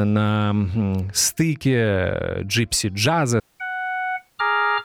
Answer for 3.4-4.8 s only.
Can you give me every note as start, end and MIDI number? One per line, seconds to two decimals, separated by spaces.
3.60 4.16 78
4.39 4.77 68
4.39 4.77 82
4.39 4.77 86
4.39 4.77 89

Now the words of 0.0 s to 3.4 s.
на стыке джипси джаза,